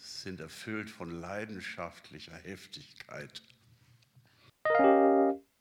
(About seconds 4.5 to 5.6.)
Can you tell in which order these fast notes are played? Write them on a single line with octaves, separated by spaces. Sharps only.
D#5 A#4 F5 C#4 G4